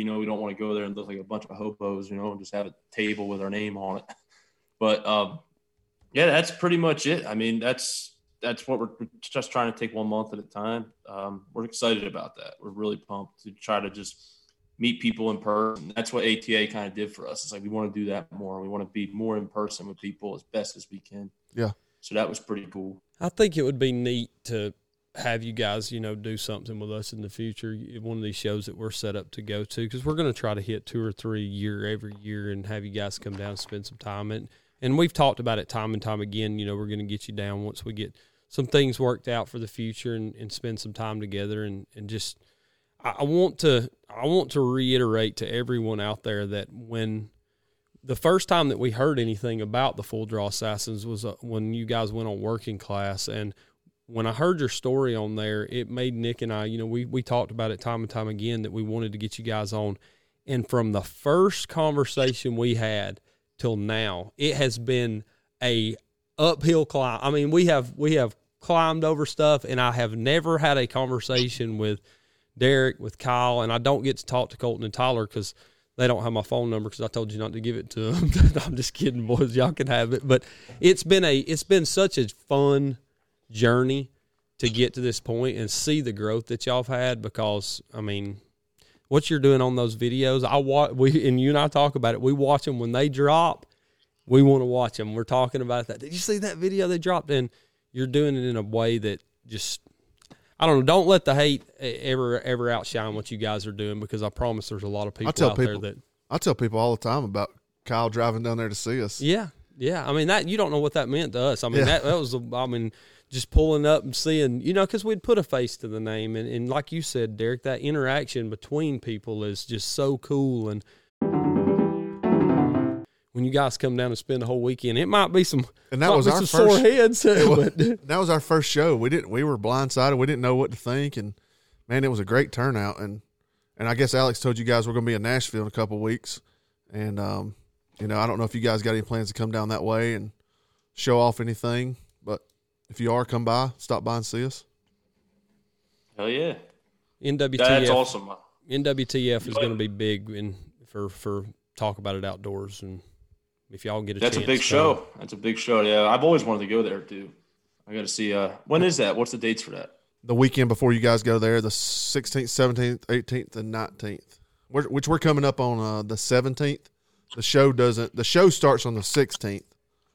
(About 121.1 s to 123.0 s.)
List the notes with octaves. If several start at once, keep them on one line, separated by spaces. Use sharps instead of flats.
E3 G3
D3 F#3
D3 F#3
E3 G3
E3 G3
E3 G3
F#3 A3
E3 G3
D3 F#3
C3 E3
B2 D3
A2 C3